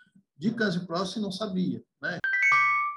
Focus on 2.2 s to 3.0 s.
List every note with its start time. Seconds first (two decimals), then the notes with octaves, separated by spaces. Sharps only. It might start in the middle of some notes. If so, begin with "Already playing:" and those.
2.24 G6
2.33 B6
2.43 C#7
2.52 D6